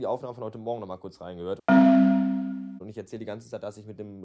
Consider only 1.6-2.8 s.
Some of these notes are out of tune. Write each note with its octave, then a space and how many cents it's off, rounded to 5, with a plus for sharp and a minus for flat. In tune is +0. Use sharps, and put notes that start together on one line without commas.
G3 +0 C4 +0